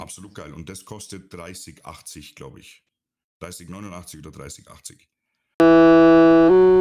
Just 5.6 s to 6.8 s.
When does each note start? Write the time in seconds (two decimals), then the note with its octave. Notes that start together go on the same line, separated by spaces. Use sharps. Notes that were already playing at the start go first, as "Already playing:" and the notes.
Already playing: E3
6.49 F#3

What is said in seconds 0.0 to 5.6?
Absolut geil. Und das kostet 30,80, glaube ich. 3089 oder 3080.